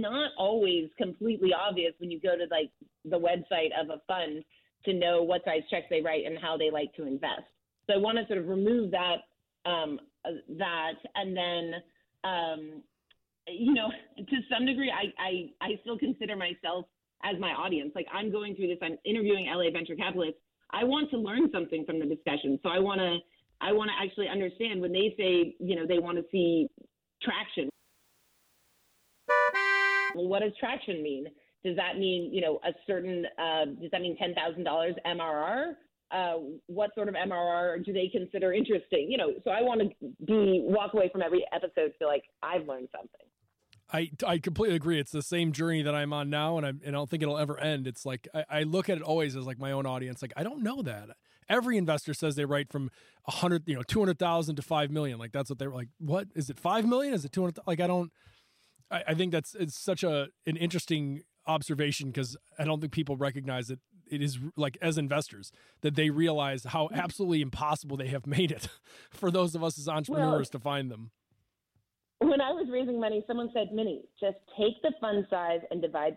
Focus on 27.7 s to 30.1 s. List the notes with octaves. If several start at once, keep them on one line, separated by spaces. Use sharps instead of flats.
B4 D5
G4 G5 C6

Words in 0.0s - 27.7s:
not always completely obvious when you go to like the website of a fund to know what size checks they write and how they like to invest. So I want to sort of remove that um, that and then um, you know, to some degree, I, I, I still consider myself as my audience. Like I'm going through this, I'm interviewing LA venture capitalists. I want to learn something from the discussion. So I want to, I want to actually understand when they say, you know, they want to see traction.